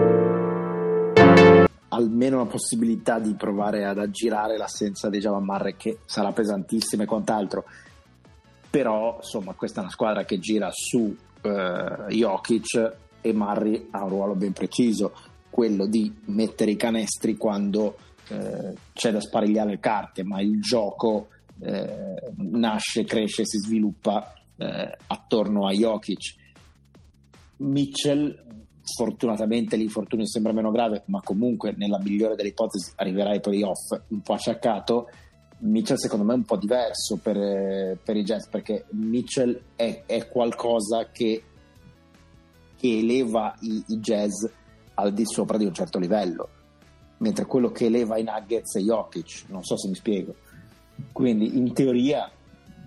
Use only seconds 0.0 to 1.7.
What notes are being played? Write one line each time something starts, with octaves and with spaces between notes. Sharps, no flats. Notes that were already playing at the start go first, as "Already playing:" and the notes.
Already playing: A2 F3 A#3 D4 A4
G2 F3 C#4 A4
A4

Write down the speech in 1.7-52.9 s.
almeno la possibilità di provare ad aggirare l'assenza di Javan Marre che sarà pesantissima e quant'altro. Però, insomma, questa è una squadra che gira su eh, Jokic e Marri ha un ruolo ben preciso, quello di mettere i canestri quando eh, c'è da sparigliare le carte, ma il gioco eh, nasce, cresce, si sviluppa eh, attorno a Jokic. Mitchell, fortunatamente l'infortunio sembra meno grave, ma comunque nella migliore delle ipotesi arriverà ai playoff un po' acciaccato. Mitchell secondo me è un po' diverso per, per i Jets perché Mitchell è, è qualcosa che, che eleva i, i, jazz al di sopra di un certo livello mentre quello che eleva i Nuggets è Jokic non so se mi spiego. Quindi in teoria